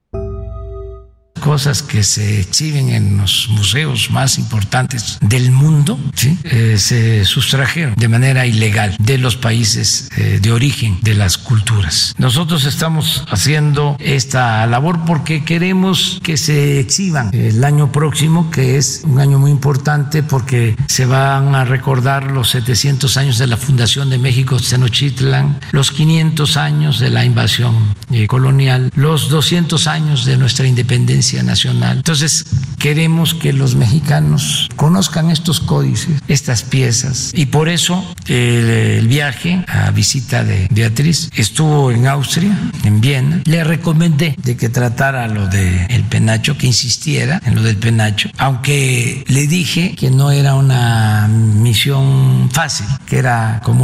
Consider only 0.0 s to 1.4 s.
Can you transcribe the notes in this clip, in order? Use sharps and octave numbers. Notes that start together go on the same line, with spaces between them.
A#1 E2 G#2 G4 E5 D#6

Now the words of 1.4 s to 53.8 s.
cosas que se exhiben en los museos más importantes del mundo eh, se sustrajeron de manera ilegal de los países eh, de origen de las culturas. Nosotros estamos haciendo esta labor porque queremos que se exhiban el año próximo, que es un año muy importante porque se van a recordar los 700 años de la fundación de México Tenochtitlan, los 500 años de la invasión eh, colonial, los 200 años de nuestra independencia nacional. Entonces, queremos que los mexicanos conozcan estos códices, estas piezas, y por eso el, viaje a visita de Beatriz estuvo en Austria, en Viena. Le recomendé de que tratara lo del el penacho, que insistiera en lo del penacho, aunque le dije que no era una misión fácil, que era como